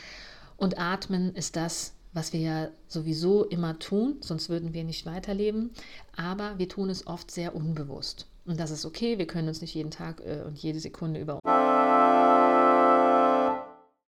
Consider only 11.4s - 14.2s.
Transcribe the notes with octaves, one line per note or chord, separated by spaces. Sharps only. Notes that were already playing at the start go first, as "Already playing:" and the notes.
F3 C4 D4 F4 A4 E5